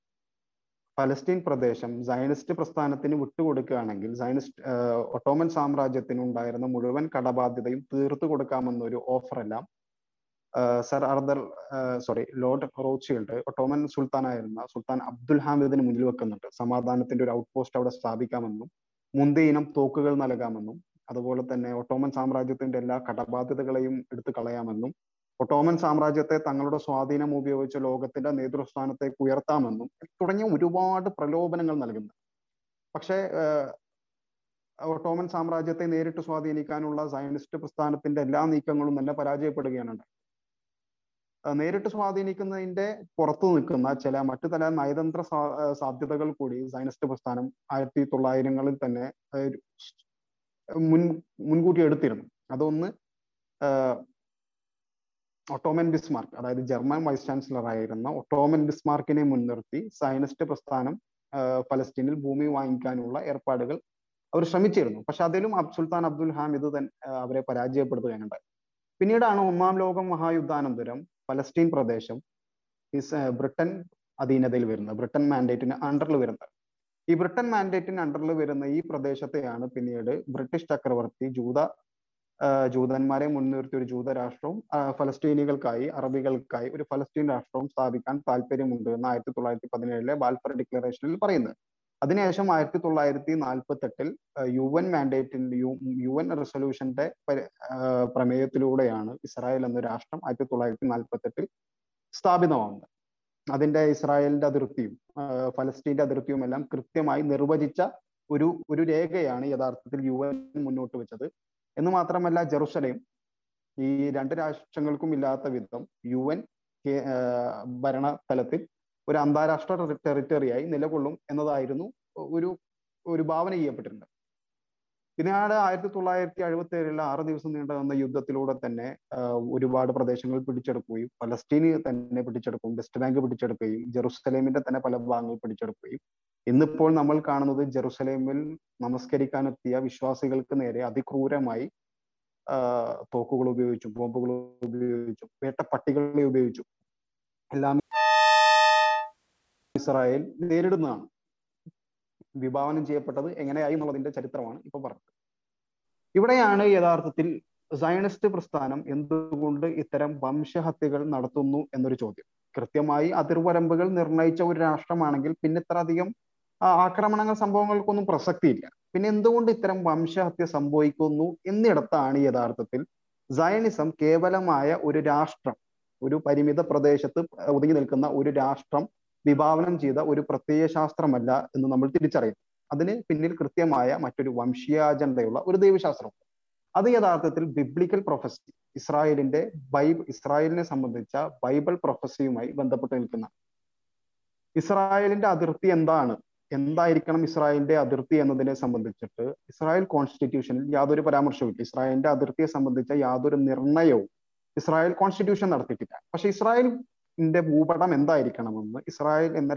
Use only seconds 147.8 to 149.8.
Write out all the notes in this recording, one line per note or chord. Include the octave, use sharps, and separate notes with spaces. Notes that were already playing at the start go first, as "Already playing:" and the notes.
D#5 A5